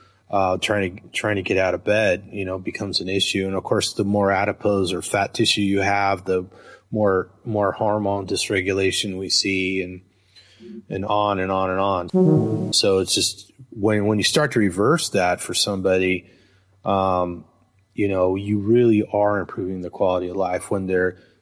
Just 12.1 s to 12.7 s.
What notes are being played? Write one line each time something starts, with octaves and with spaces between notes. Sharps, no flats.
F#3
D#3
A2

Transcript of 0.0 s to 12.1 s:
uh, trying to trying to get out of bed, you know, becomes an issue. And of course, the more adipose or fat tissue you have, the more more hormone dysregulation we see, and and on and on and on.